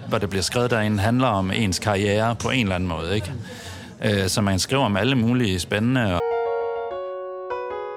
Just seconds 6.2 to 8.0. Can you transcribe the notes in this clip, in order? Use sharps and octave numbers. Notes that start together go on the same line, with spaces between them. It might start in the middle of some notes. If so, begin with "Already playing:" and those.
Already playing: A#4 F#5 G#5
F5
C#5
C#5
F5
F#4 C#5
B4
G#4